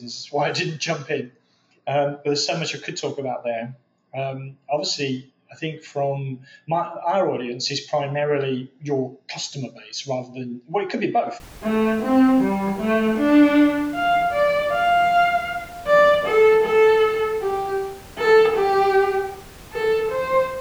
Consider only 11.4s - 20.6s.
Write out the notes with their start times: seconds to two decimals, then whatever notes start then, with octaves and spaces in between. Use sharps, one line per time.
11.63 A3
12.02 C4
12.41 G3
12.79 A3
13.18 D4
13.95 F5
14.33 D5
14.72 F5
15.87 D5
16.26 A4
16.64 A4
17.42 G4
18.18 A4
18.56 G4
19.72 A4
20.11 C5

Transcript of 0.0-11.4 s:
This is why I didn't jump in. Um, but there's so much I could talk about there. Um, obviously, I think from my, our audience is primarily your customer base rather than, well, it could be both.